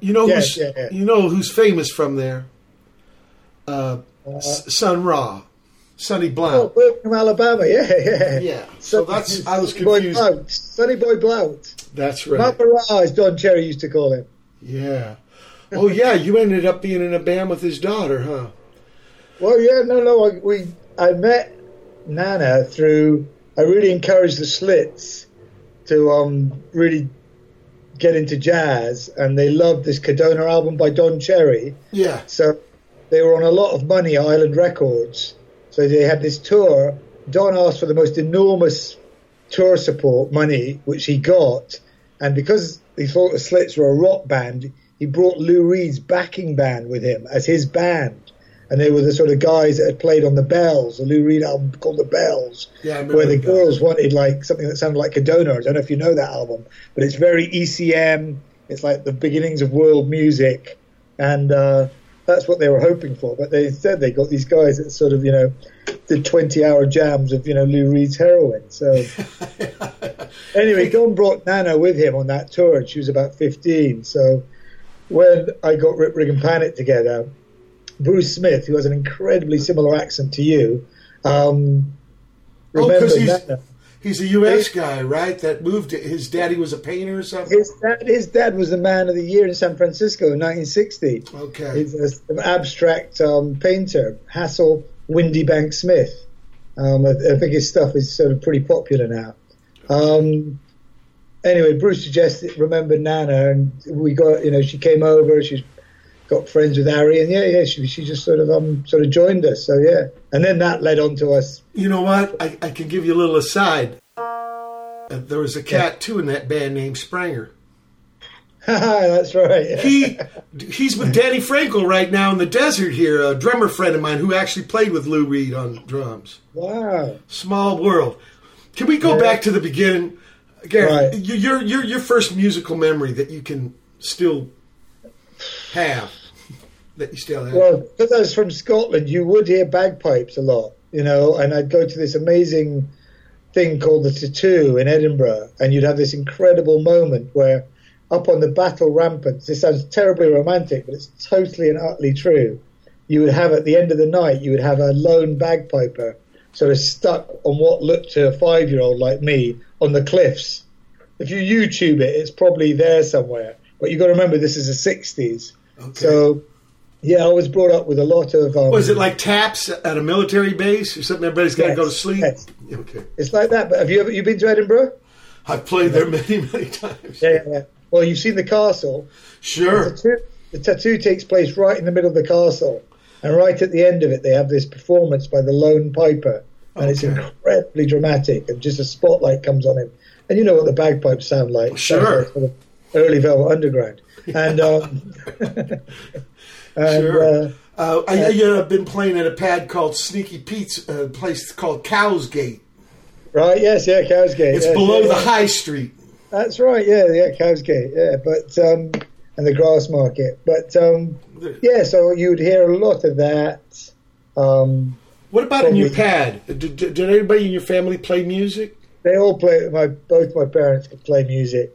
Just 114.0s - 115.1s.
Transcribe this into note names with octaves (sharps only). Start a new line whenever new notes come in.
A#3 A#4